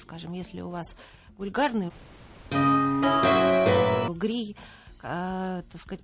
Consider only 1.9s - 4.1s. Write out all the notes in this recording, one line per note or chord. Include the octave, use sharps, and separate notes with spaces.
C#3 D#5 G5
C#4 E4 D#5
F#3 F#4 C5 E5 G5
A#2 A#3 B4 E5